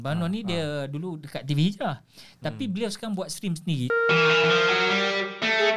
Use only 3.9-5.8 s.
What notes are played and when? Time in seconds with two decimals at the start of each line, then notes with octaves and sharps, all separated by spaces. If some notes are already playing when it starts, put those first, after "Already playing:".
Already playing: A#4
4.10 E3
4.25 D#3
4.29 E3
4.44 E3
4.50 F3
4.69 F#3
4.89 G3
5.43 A3
5.59 G#4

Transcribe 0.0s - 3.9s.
Banon Ah, ni dia dulu dekat TV Hijrah. Tapi beliau sekarang buat stream sendiri.